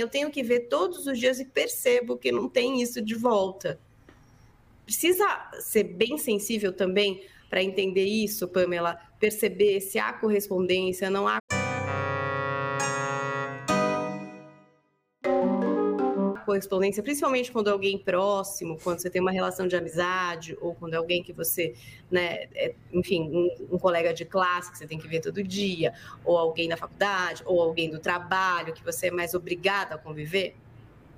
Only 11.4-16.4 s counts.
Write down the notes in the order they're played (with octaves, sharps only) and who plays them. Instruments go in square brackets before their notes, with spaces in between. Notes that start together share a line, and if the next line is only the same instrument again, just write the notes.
[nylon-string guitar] G2 C3 D#3 [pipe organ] B3 [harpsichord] D5
[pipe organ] C#3
[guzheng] A#4 [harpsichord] G#5 A#5
[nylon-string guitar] D3 G3 D4 [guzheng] B3 D#4 [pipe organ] B4 [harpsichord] D#5
[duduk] C4 [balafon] F#4 C#5 D5
[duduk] G3 [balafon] B3
[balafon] D4 A#4
[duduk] G#4
[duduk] C4 [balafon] G4
[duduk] G3